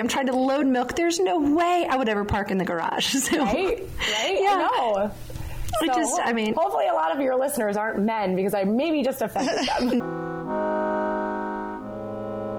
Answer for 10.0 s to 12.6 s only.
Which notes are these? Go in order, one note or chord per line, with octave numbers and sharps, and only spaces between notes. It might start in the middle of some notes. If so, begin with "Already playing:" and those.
Already playing: E3 C4 F#4
G#3 C4 D#4 F#4
A2 G#3 C4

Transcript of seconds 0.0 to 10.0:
I'm trying to load milk. There's no way I would ever park in the garage. So, right? Right? Yeah. I. I So, just, I mean, hopefully, a lot of your listeners aren't men because I maybe just offended them.